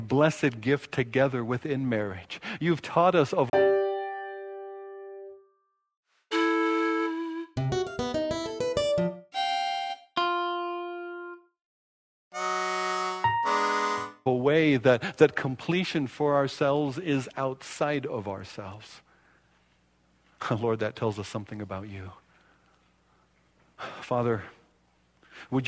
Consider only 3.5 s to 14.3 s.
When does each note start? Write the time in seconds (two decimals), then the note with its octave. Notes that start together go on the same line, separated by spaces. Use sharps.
3.53 G4 D5
6.32 E4 A4
7.57 C3
7.72 F#4
7.87 F5
7.99 B3
8.14 D#4
8.31 E4
8.46 A4
8.60 B4
8.77 D5
8.98 F3
9.34 F5 G5
10.17 F4
12.35 F#3 D#5 F#5
13.24 A#5
13.46 G#3 B3 D4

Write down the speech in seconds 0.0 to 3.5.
a, blessed gift together within marriage. You've taught us of